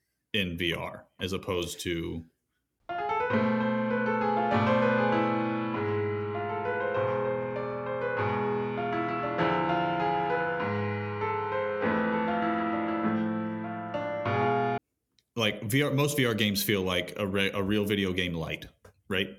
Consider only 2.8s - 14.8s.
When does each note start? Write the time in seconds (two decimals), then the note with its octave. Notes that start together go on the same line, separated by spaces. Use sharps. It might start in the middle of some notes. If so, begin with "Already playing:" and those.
2.89 F4
2.98 G#4
3.09 A4
3.20 B4
3.30 B2 A3 C5
3.60 C5
3.90 B4
4.06 A4
4.21 G#4
4.37 F4
4.51 B2 A3 D5
4.67 C5
4.82 B4
4.98 G#4
5.12 E4
5.74 G#2 G#3
6.35 F4
6.49 A4
6.65 B4
6.80 C5
6.94 E2 B2 G#3 C5
7.25 C5
7.56 D5
7.86 C5
8.01 B4
8.17 E2 B2 G#3 G#4
8.77 F4
8.93 E4
9.08 E4
9.23 D4
9.38 E2 D3 F3 E4
9.69 F4
10.00 G#4
10.30 B4
10.60 G#2 G#3
11.21 A4
11.52 C5
11.81 F2 E3 A3 B4
11.96 B4
12.12 A4
12.28 F4
12.42 E4
12.58 E4
12.73 D4
12.88 E4
13.03 A2 F3 A3
13.64 F4
13.94 D4
14.25 B2 G#3 F4
14.33 G#4
14.41 F4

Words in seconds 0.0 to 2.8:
in VR as opposed to